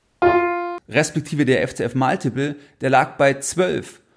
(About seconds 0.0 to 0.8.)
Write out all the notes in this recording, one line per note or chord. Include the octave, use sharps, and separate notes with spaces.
F4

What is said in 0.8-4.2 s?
respektive der FCF-Multiple, der lag bei 12,